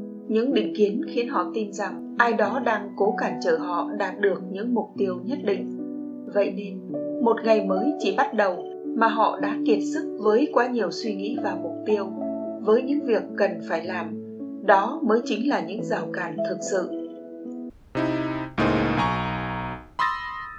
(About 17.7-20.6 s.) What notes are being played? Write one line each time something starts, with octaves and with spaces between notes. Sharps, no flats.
C3 D#4 E4
C#2 A2 A#3 D#4 G#4 C5
B1 G#5 A#5 C#6
B5 C6 D#6 E6 A6 A#6